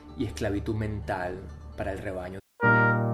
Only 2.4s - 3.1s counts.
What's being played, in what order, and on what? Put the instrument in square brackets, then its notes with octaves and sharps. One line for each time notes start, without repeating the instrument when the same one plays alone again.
[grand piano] A#2 G3 A#3 D#4 [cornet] A#4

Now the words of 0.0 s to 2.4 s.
y esclavitud mental para el rebaño